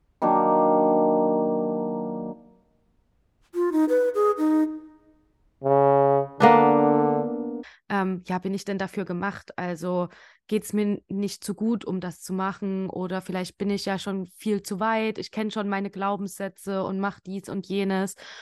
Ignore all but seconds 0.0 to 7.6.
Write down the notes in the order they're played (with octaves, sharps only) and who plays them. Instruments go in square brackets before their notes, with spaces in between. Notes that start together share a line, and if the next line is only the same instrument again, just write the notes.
[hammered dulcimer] D#3 F#3 A#3 D4
[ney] F4
D#4
B4
G#4
D#4
[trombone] C#3
[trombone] D3 [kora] A#3 B3 D4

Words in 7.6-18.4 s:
ähm, ja, bin ich denn dafür gemacht? Also geht's mir nicht zu gut, um das zu machen? Oder vielleicht bin ich ja schon viel zu weit, ich kenne schon meine Glaubenssätze und mache dies und jenes.